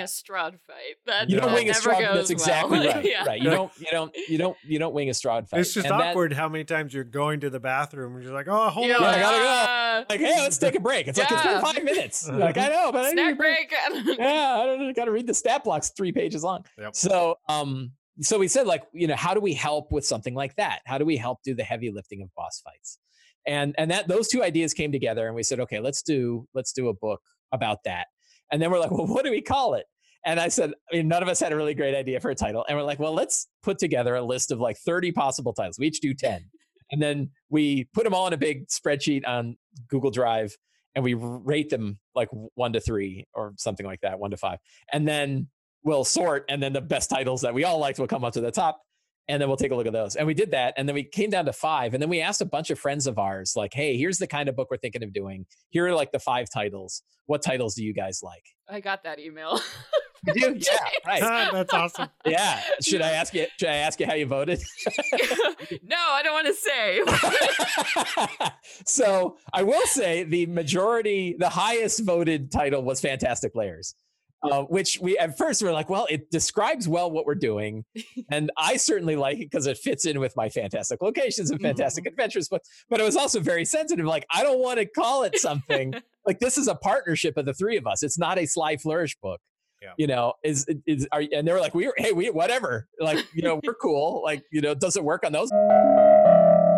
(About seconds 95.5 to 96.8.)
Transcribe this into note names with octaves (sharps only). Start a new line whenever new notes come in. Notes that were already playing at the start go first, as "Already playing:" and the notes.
Already playing: G#3 D#5 F5
E5 F#5
C#4
D#5 F5
F3 D5 E5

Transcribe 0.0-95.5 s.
a Strahd fight. That you don't wing a Strahd that's exactly well. right yeah. right you don't you don't you don't you don't wing a Strahd fight it's just and awkward that, how many times you're going to the bathroom and you're like oh hold yeah, on. i gotta go. Like hey let's take a break. It's like it's been five minutes. Like i know but snack break. yeah i gotta read the stat blocks three pages long. Yep. so um so we said like you know how do we help with something like that? How do we help do the heavy lifting of boss fights and and that those two ideas came together and we said okay let's do let's do a book about that. And then we're like well what do we call it? And i said i mean none of us had a really great idea for a title. And we're like well let's put together a list of like 30 possible titles. We each do 10 and then we put them all in a big spreadsheet on google drive and we rate them like one to three or something like that one to five. And then we'll sort and then the best titles that we all liked will come up to the top and then we'll take a look at those. And we did that and then we came down to five and then we asked a bunch of friends of ours like hey here's the kind of book we're thinking of doing. Here are like the five titles. What titles do you guys like? I got that email. You do? yeah right. Ah, that's awesome. Yeah. Should i ask you should i ask you how you voted? No i don't want to say. So i will say the majority the highest voted title was fantastic lairs uh, which we at first we were like, well, it describes well what we're doing, and I certainly like it because it fits in with my fantastic locations and fantastic mm-hmm. adventures. But but it was also very sensitive. Like I don't want to call it something like this is a partnership of the three of us. It's not a Sly Flourish book. Yeah. You know, is is are and they were like, we were hey, we whatever. Like, you know, we're cool. Like, you know, does it work on those?